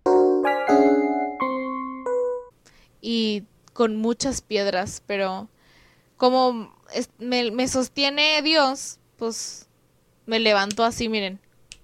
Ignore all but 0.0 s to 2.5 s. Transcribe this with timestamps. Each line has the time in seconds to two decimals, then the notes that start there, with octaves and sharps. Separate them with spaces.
0.06 D4 F#4 A#4 C5
0.43 C5 D5 G#5 D6 F6 B6
0.67 C#4 D4 G#4 E5 F#5 C7
1.40 C4 C6 C#6
2.06 B4